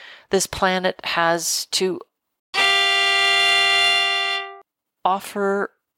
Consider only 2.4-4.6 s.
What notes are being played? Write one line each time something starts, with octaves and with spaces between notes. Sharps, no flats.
G4 F5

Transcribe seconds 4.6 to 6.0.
offer